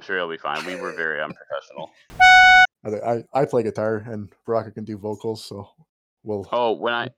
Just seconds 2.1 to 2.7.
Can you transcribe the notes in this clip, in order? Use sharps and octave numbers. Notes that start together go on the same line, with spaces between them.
F#5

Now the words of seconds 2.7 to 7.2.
I, I I play guitar and Baraka can do vocals, so we'll. Oh, when I